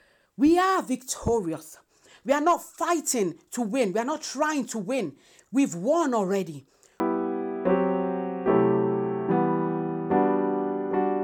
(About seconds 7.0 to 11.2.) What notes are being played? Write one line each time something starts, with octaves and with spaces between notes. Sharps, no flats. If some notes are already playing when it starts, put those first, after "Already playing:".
Already playing: G3 B3 E4 G4
F#3 C4 G4
C3 F#3 A3 E4 G4
E3 G3 B3
G3 B3 D4 F#4
G3 D4 F#4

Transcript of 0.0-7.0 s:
We are victorious. We are not fighting to win. We are not trying to win. We've won already.